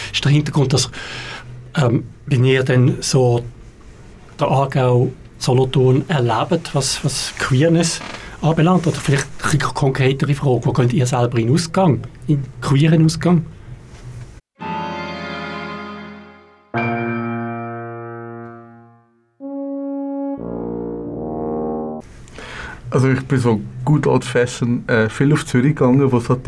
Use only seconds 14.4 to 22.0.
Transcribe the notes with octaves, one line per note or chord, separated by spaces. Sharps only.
F2 E3 G3 G#3 C#4 F4 A5
A#2 G6 D7
C#4
A#1
A#1 D#2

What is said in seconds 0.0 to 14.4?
der Hintergrund, dass ähm, wenn ihr dann so der Aargau Solothurn erlebt, was, was Queerness anbelangt, oder vielleicht eine konkretere Frage, wo könnt ihr selber in Ausgang, in queeren Ausgang?